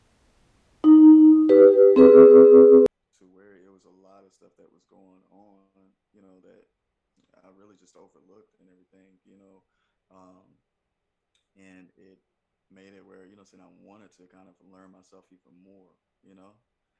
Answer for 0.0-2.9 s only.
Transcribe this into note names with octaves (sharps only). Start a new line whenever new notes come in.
D#4
G4 B4
C4 G#4 B4